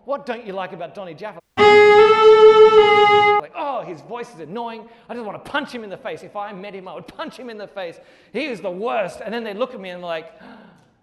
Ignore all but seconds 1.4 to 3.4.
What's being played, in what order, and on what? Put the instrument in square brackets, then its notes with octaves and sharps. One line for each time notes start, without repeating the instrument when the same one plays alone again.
[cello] G#4
A4
G#4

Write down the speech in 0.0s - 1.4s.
What don't you like about Donnie Jaffa?